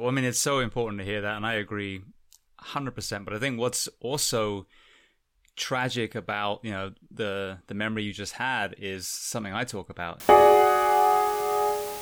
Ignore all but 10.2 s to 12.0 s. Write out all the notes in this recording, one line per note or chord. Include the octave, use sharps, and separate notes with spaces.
F#4 G#4 D5 F#5